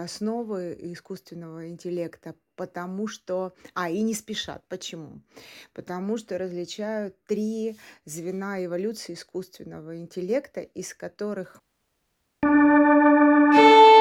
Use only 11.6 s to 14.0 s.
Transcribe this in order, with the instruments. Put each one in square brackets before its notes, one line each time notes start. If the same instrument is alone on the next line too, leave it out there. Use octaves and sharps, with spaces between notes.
[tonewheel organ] D4
[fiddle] A4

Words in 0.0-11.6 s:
основы искусственного интеллекта, потому что... А, и не спешат. Почему? Потому что различают три звена эволюции искусственного интеллекта, из которых